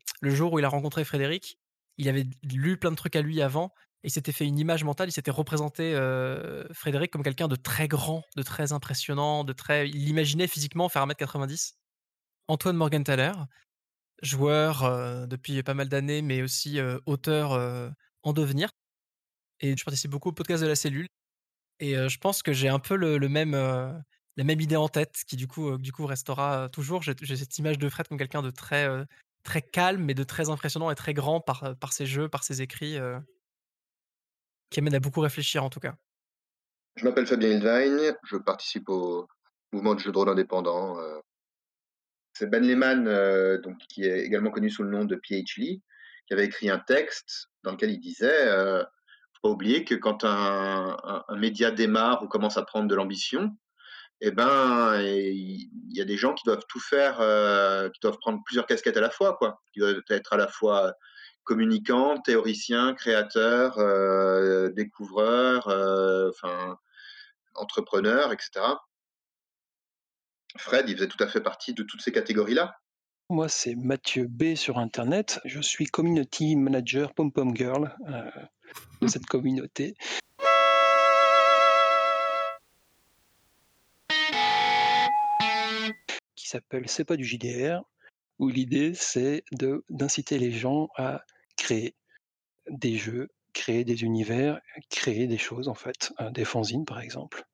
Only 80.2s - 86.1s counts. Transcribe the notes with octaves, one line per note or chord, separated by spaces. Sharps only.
C#5 E5
D#4
B3 A4 G#5
A3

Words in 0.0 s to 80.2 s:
le jour où il a rencontré Frédéric. Il avait lu plein de trucs à lui avant et il s'était fait une image mentale. Il s'était représenté Frédéric comme quelqu'un de très grand, de très impressionnant, de très. Il l'imaginait physiquement faire 1m90. Antoine Morgenthaler, joueur euh, depuis pas mal d'années, mais aussi euh, auteur euh, en devenir. Et je participe beaucoup au podcast de la cellule. Et je pense que j'ai un peu le, même, la même idée en tête, qui du coup, du coup restera toujours. J'ai cette image de Fred comme quelqu'un de très, très calme, mais de très impressionnant et très grand par, par ses jeux, par ses écrits, qui amène à beaucoup réfléchir en tout cas. Je m'appelle Fabien Hildwein, je participe au mouvement de jeux de rôle indépendant c'est Ben Lehman, euh, donc, qui est également connu sous le nom de PhD, qui avait écrit un texte dans lequel il disait euh, faut pas oublier que quand un, média démarre ou commence à prendre de l'ambition, eh ben, il y a des gens qui doivent tout faire, euh, qui doivent prendre plusieurs casquettes à la fois, quoi. Qui doivent être à la fois communicants, théoriciens, créateurs, euh, découvreurs, euh, enfin, entrepreneurs, etc. Fred, il faisait tout à fait partie de toutes ces catégories-là. Moi, c'est Mathieu B sur Internet. Je suis community manager Pom Pom Girl de cette communauté